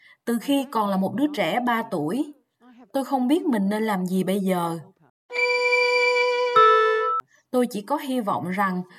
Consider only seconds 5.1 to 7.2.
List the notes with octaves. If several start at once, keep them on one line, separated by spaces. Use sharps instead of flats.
B4 D7
A4 E6